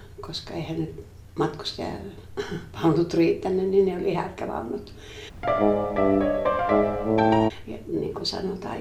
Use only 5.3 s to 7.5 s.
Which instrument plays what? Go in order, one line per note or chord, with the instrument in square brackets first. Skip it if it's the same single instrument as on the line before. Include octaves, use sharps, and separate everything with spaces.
[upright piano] F5
D5 E5
[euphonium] G#2
[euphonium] G2 [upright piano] D5 E5
[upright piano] C#5 D#5
C5 D5
F5
[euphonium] G#2 [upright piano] D5 E5
[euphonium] A2
[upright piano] G5 A5
A#5